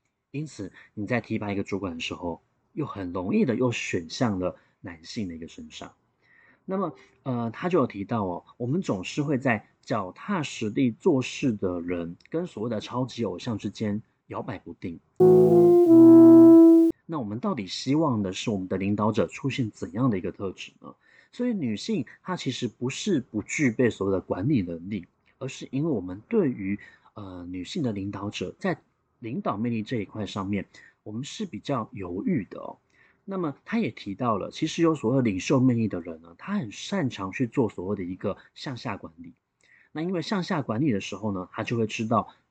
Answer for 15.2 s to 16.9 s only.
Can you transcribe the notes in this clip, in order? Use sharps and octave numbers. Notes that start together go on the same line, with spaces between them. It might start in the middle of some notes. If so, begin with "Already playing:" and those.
Already playing: A2 E3 F#4
F4
B2 E4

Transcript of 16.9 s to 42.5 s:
那我们到底希望的是我们的领导者出现怎样的一个特质呢？所以女性她其实不是不具备所谓的管理能力，而是因为我们对于呃女性的领导者在领导魅力这一块上面，我们是比较犹豫的哦。那么他也提到了，其实有所谓领袖魅力的人呢，他很擅长去做所谓的一个向下管理。那因为向下管理的时候呢，他就会知道。